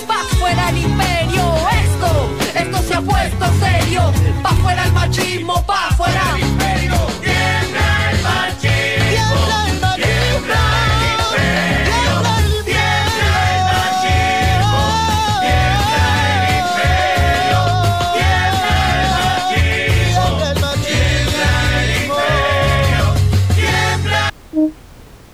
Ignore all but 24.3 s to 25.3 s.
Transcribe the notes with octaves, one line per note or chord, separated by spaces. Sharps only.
D#4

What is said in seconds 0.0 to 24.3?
pa' fuera el imperio. Esto, esto se ha puesto serio. Pa' fuera el machismo, pa' fuera el imperio.